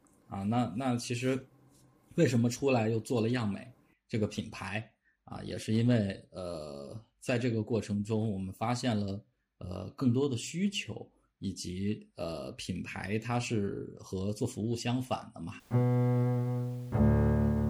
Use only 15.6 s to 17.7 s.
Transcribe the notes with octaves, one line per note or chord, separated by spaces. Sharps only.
B2
D2 A2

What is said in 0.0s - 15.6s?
啊。那那其实为什么出来又做了样美这个品牌啊？也是因为呃，在这个过程中，我们发现了呃更多的需求。以及呃，品牌它是和做服务相反的嘛？